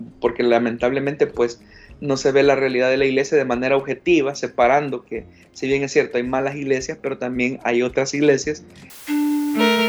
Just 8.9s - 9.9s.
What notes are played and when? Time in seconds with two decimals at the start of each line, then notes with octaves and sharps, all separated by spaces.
9.08 D4
9.55 A3 A#4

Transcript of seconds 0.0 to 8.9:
porque lamentablemente pues no se ve la realidad de la iglesia de manera objetiva, separando que, si bien es cierto, hay malas iglesias, pero también hay otras iglesias